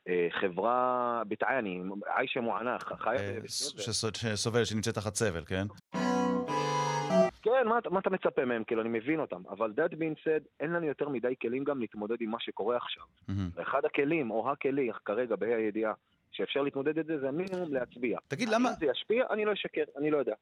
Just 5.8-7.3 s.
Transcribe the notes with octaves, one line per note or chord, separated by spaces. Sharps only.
F#2 B3 C#4 B5 C6
D3 B3 G#4 C5 B5
A#5
F#3 G4 E5